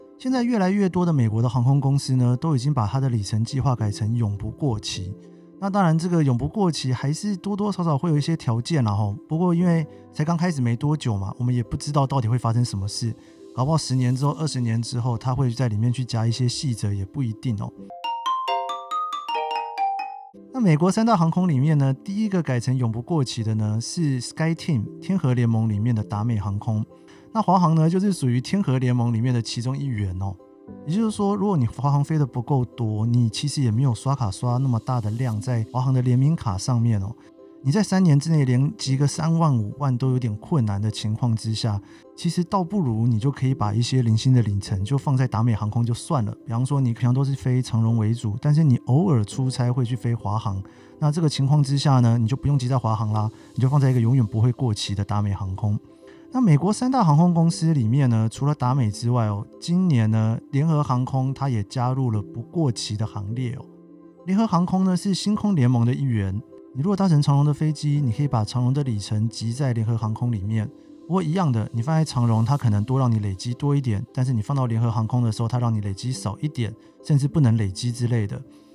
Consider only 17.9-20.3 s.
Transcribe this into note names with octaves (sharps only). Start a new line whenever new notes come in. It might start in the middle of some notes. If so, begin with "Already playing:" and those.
Already playing: C5 F5
A#5
C6
G4 C5 F5 A#5
D6
D#6
D6
A#5
A#4 D#5 G5 G#5
A#5
G#5
G5
G#5